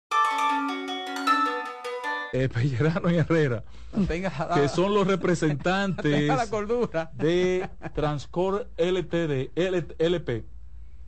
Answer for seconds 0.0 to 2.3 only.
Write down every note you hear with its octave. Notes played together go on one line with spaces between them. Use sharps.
A4 D6
C#6
C#4
D6
C#4
F#4
F#4
C#4
F#6
D4 E6
B3
B3
B3
D4